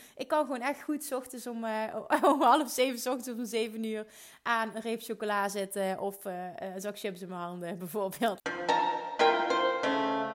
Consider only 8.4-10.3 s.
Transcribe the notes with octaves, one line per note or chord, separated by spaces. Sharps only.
F3
A5 A#5
E4 F4 A#4 G5
C5
C#3 A3